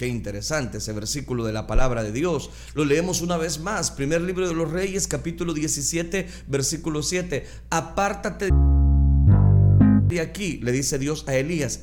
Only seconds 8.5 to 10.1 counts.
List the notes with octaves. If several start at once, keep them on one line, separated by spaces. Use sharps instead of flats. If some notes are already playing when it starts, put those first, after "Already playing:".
Already playing: C#2 C#3
G1 G2
G#3 C4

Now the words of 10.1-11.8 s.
de aquí, le dice Dios a Elías,